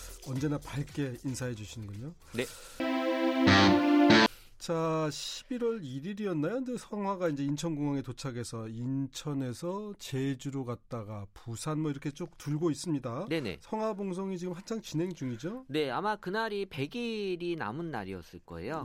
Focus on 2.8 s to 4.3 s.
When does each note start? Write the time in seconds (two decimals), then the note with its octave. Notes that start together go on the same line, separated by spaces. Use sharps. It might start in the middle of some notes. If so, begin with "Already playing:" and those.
Already playing: C4 E4
3.47 G2 D4 F4
4.10 A2